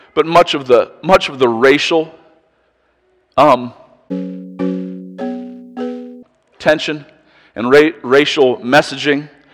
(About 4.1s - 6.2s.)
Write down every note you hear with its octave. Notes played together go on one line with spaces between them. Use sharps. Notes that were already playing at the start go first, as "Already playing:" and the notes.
Already playing: F#3 C#4 G#4 B4
F#3 C#4 F#4 B4
B3 G#4 C#5
B3 G#4 B4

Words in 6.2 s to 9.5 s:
tension and ra- racial messaging